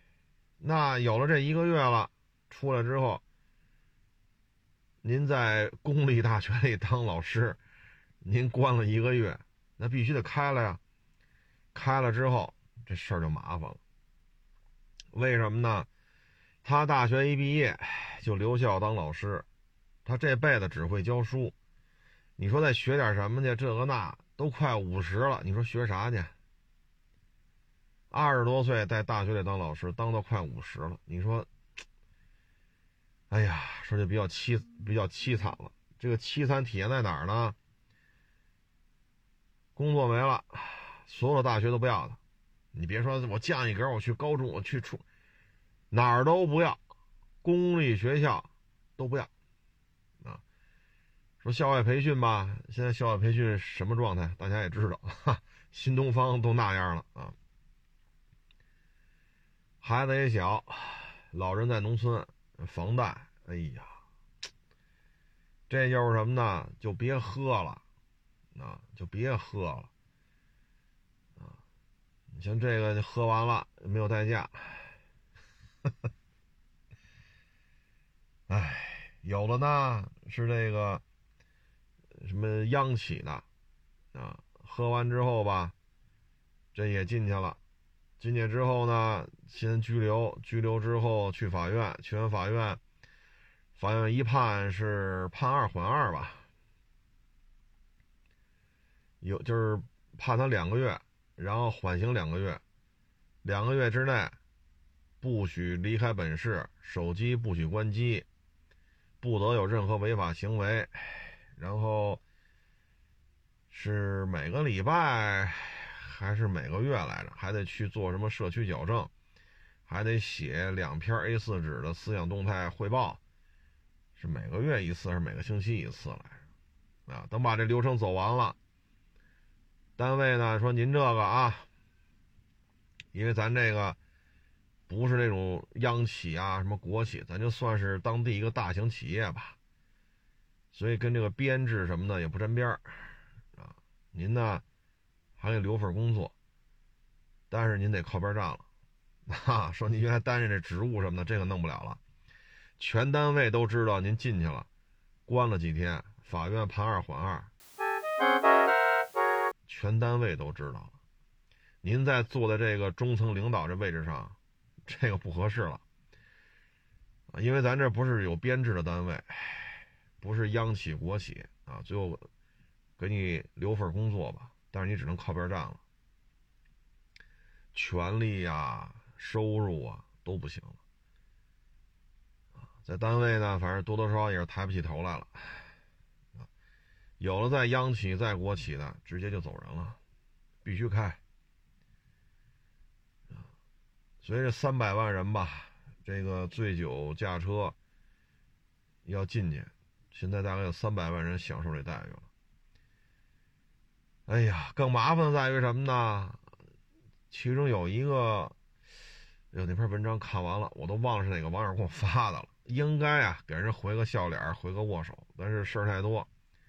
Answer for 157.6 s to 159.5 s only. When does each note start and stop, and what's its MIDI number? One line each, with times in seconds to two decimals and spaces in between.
157.79 157.97 67
157.79 157.97 69
157.79 157.97 80
158.03 158.19 75
158.20 158.37 60
158.20 158.37 61
158.20 158.37 68
158.20 158.37 78
158.20 158.37 84
158.20 158.37 91
158.43 158.65 61
158.43 158.65 66
158.43 158.65 68
158.43 158.65 70
158.43 158.65 75
158.43 158.65 76
158.67 159.01 70
158.67 159.01 72
158.67 159.01 76
158.67 159.01 78
158.67 159.01 89
159.16 159.47 66
159.16 159.47 68
159.16 159.47 70
159.16 159.47 73